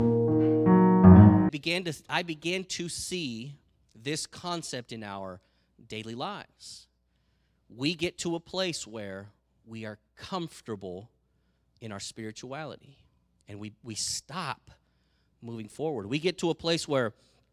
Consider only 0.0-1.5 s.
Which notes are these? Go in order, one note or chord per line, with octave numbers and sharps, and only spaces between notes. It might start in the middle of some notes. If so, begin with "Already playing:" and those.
Already playing: A#2 D#3 A#3
D#3
F#3
G#1 F#2
G#2